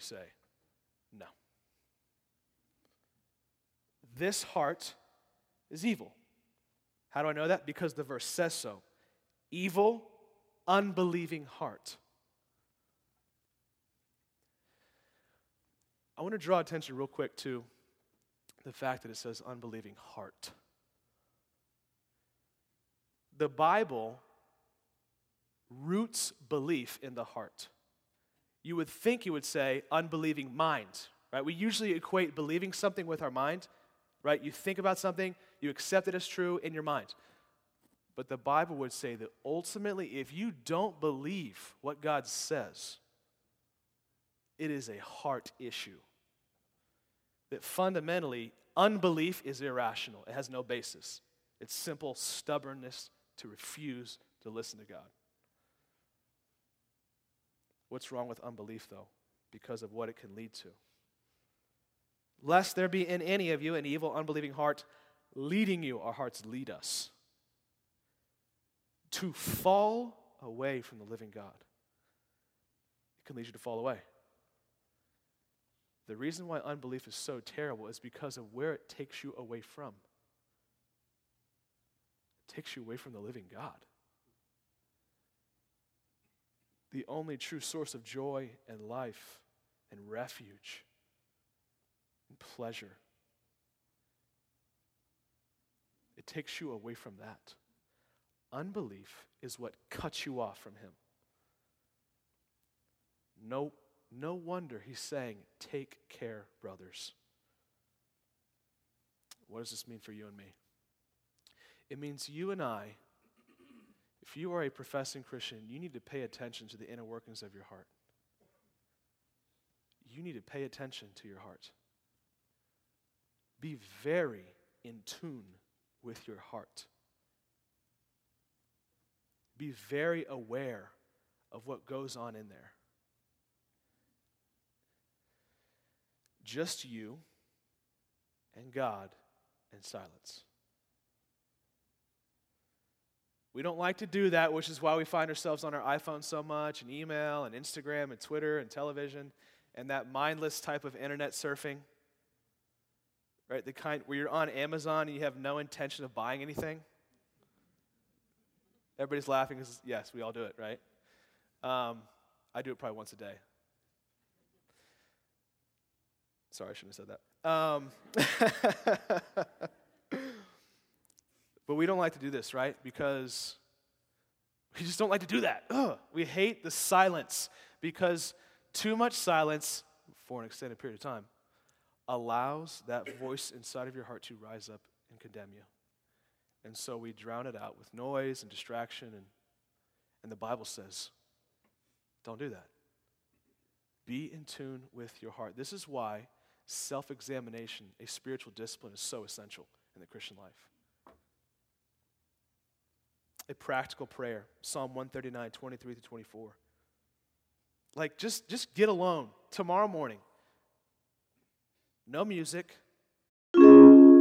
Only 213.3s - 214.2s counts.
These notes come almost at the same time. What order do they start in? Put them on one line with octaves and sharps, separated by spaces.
F4 C#4 G#4 D#5